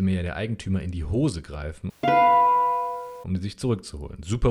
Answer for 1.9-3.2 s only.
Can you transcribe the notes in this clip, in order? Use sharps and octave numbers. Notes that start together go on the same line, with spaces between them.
B4 F5